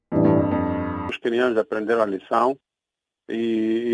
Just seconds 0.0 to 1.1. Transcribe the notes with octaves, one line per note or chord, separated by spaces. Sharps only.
F2 A2 E3 G3 D4
G2
F2
F2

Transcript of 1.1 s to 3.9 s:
os quenianos aprenderam a lição e